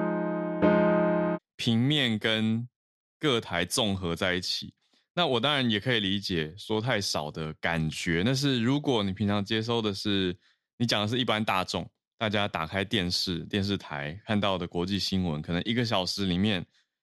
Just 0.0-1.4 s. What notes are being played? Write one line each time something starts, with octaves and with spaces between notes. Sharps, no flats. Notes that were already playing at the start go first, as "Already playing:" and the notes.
Already playing: F3 G#3 D#4
F3 G#3 D#4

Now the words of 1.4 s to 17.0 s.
平面跟各台综合在一起。那我当然也可以理解说太少的感觉，那是如果你平常接收的是你讲的是一般大众。大家打开电视、电视台看到的国际新闻，可能一个小时里面